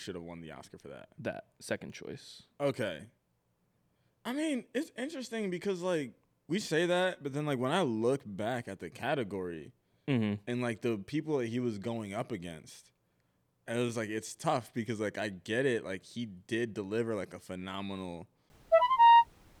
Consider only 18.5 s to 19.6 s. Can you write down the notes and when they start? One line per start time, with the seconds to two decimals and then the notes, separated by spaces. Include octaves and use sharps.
18.72 E5
18.80 B5
18.89 C6
18.98 A#5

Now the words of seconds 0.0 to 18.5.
should have won the Oscar for that? That second choice. Okay. I mean, it's interesting because like we say that, but then like when I look back at the category Mm-hmm. and like the people that he was going up against, And it was like it's tough because like I get it, like he did deliver like a phenomenal,